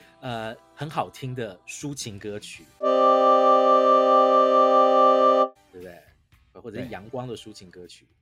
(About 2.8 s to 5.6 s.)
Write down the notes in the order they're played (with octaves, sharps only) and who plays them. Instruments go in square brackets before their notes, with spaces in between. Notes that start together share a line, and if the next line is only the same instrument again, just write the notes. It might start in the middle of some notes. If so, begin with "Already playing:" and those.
[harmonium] C4 G4 D5 D#5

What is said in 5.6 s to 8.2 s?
对不对？或者是阳光的抒情歌曲。